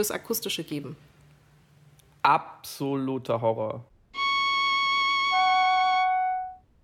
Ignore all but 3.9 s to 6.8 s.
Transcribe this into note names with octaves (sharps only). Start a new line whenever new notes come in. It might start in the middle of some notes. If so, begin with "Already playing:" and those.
C#6
F#5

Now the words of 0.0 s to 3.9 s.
das Akustische geben. Absoluter Horror,